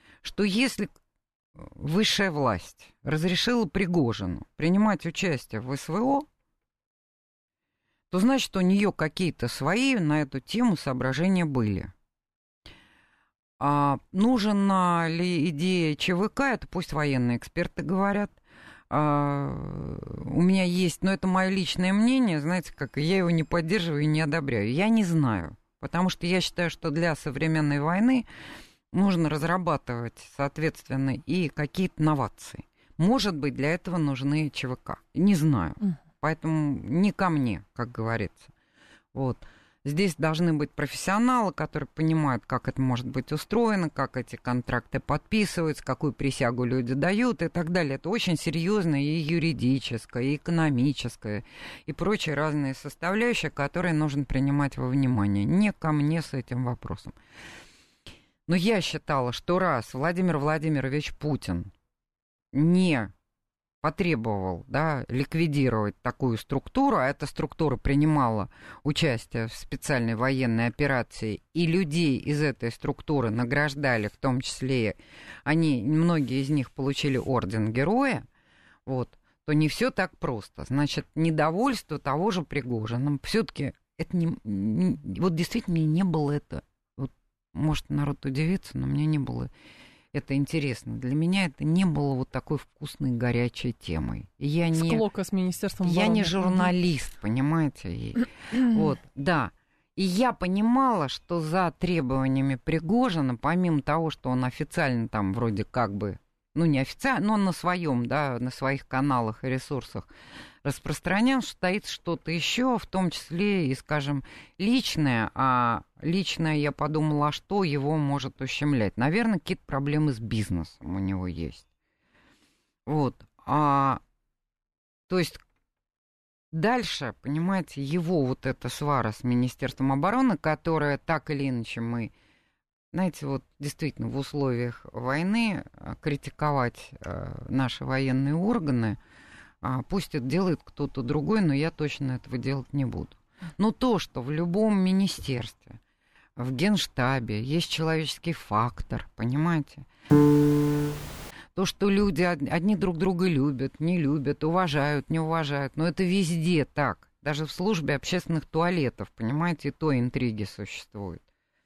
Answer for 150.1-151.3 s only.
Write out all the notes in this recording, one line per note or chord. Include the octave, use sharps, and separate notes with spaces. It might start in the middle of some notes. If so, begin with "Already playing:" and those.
D3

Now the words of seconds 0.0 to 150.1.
что если высшая власть разрешила Пригожину принимать участие в СВО, то значит, у нее какие-то свои на эту тему соображения были. А нужна ли идея ЧВК, это пусть военные эксперты говорят. А, у меня есть, но это мое личное мнение, знаете, как я его не поддерживаю и не одобряю. Я не знаю, потому что я считаю, что для современной войны нужно разрабатывать, соответственно, и какие-то новации. Может быть, для этого нужны ЧВК. Не знаю. Поэтому не ко мне, как говорится. Вот. Здесь должны быть профессионалы, которые понимают, как это может быть устроено, как эти контракты подписываются, какую присягу люди дают и так далее. Это очень серьезное и юридическое, и экономическое, и прочие разные составляющие, которые нужно принимать во внимание. Не ко мне с этим вопросом. Но я считала, что раз Владимир Владимирович Путин не потребовал да, ликвидировать такую структуру, а эта структура принимала участие в специальной военной операции, и людей из этой структуры награждали, в том числе они, многие из них получили орден героя, вот, то не все так просто. Значит, недовольство того же Пригожина, все-таки это не, не, вот действительно не было это, вот, может народ удивится, но мне не было это интересно. Для меня это не было вот такой вкусной горячей темой. Я не, Склока с Министерством Я не журналист, понимаете? И, вот, да. И я понимала, что за требованиями Пригожина, помимо того, что он официально там вроде как бы ну, не официально, но на своем, да, на своих каналах и ресурсах распространял, стоит что-то еще, в том числе и, скажем, личное, а личное я подумала, а что его может ущемлять? Наверное, какие-то проблемы с бизнесом у него есть. Вот. А, то есть дальше, понимаете, его вот эта свара с Министерством обороны, которая так или иначе мы знаете, вот действительно в условиях войны э, критиковать э, наши военные органы, а, пусть это делает кто-то другой, но я точно этого делать не буду. Но то, что в любом министерстве, в генштабе есть человеческий фактор, понимаете?